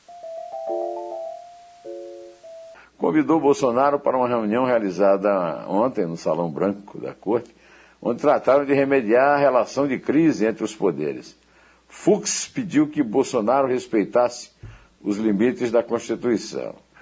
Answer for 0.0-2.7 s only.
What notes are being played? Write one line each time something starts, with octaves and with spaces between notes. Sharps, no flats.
F5
E5
F5
E5 G5
F4 A4 D5 E5 G5
F5
F5 A5
E5 G5
F5
F4 A4 C#5
E5